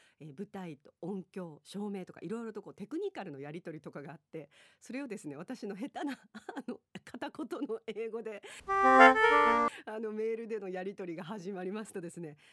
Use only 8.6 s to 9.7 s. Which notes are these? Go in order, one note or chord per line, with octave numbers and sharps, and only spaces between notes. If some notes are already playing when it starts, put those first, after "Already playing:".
G4
C4
A4 F5
A4
A#4
D4
A#3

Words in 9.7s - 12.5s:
あのメールでのやり取りが始まりますとですね